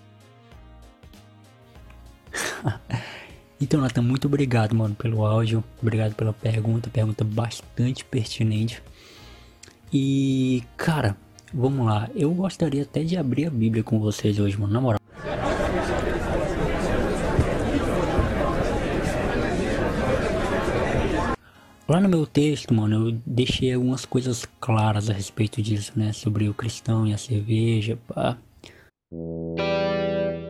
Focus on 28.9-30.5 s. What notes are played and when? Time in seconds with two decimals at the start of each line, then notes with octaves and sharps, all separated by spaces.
29.12 E2
29.59 G4 D5